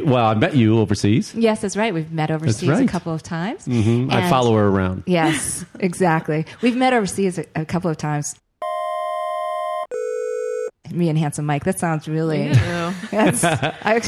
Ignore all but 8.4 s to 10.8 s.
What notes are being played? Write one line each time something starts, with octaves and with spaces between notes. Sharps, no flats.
D#5 F5 C6
A4 B4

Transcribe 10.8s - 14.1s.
Me and handsome Mike. That sounds really. That's, I,